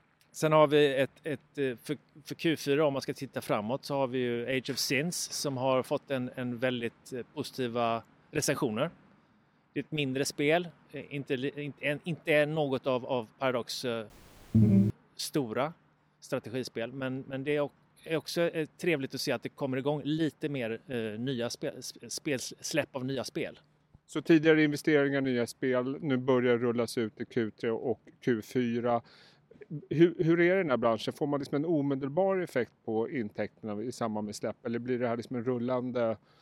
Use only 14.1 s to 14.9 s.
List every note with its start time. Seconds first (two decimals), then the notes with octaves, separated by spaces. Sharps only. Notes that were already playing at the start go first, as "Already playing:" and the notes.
14.55 A2 A3
14.62 G#3
14.69 G3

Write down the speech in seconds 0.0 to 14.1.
sen har vi ett, ett eh, för, för, Q4 om man ska titta framåt så har vi ju Age of Sins som har fått en, en väldigt eh, positiva recensioner. Det är ett mindre spel, eh, inte, inte, inte något av, av Paradox